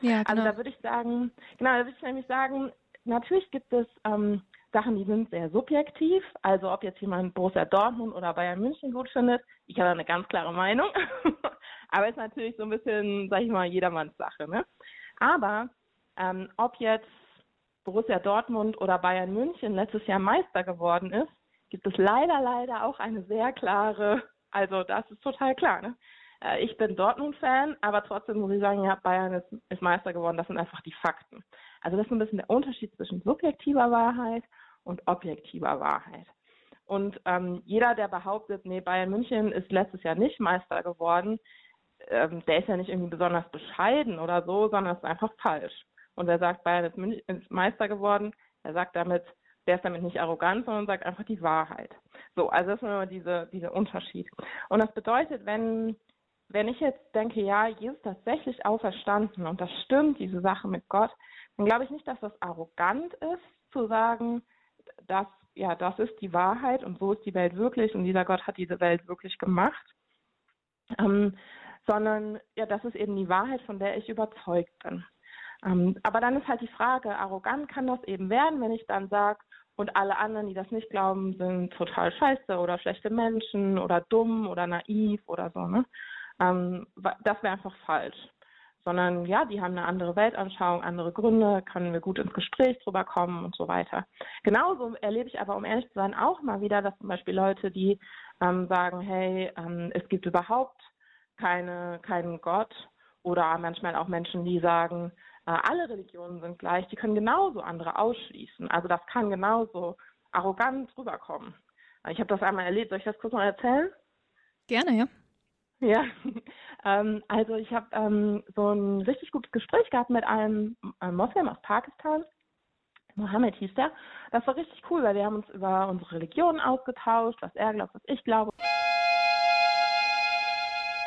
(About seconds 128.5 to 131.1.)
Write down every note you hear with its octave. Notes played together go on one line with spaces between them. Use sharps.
F5 G#5